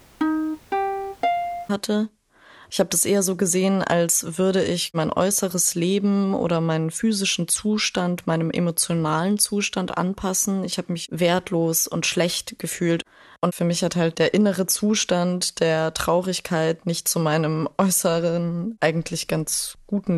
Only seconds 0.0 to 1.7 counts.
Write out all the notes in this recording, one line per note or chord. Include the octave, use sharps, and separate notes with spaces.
D#4
G4
F5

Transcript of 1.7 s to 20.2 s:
hatte. Ich habe das eher so gesehen, als würde ich mein äußeres Leben oder meinen physischen Zustand meinem emotionalen Zustand anpassen. Ich habe mich wertlos und schlecht gefühlt. Und für mich hat halt der innere Zustand der Traurigkeit nicht zu meinem äußeren, eigentlich ganz guten